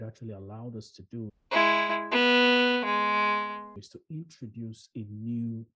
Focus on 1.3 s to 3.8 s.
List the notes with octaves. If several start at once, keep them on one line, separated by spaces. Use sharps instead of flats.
G#3 E4
B3
G#3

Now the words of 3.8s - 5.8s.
is to introduce a new